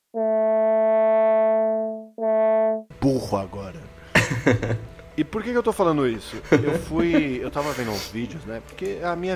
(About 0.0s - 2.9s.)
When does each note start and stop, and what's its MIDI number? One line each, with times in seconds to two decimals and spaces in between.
0.16 2.10 57
2.19 2.77 57